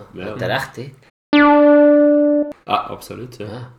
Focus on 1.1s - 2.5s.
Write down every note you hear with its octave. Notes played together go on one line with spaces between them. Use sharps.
D4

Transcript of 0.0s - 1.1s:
Ja. Terecht, hè.